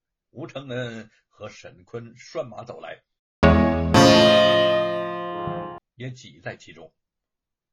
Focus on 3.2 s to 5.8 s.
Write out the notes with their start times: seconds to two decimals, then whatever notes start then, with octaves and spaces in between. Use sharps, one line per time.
3.43 E2 G#3 C#5
3.94 A2 C#3 F3 D#5
5.30 F2 G#2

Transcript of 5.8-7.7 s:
也挤在其中。